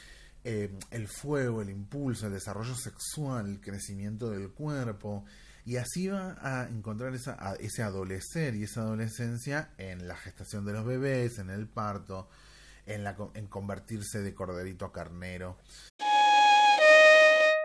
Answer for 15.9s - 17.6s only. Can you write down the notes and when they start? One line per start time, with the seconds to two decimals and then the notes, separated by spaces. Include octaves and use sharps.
16.04 G#5
16.81 D#5